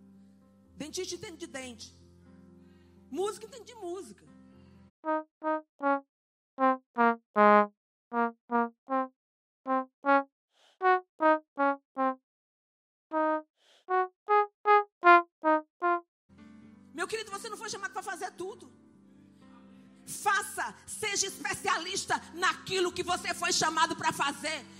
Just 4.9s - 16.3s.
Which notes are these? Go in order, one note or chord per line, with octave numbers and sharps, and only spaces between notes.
D#4
D#4
C#4
C4
A#3
G#3
A#3
A#3
C4
C4
C#4
F#4
D#4
C#4
C4
D#4
F#4
G#4
G#4
F4
D#4
F4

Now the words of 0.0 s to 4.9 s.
Dentista entende de dente. Música entende de música.